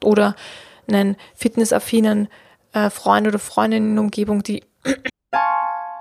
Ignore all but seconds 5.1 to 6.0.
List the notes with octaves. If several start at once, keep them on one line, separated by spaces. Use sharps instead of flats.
F5 G#5 A5 C6 C#6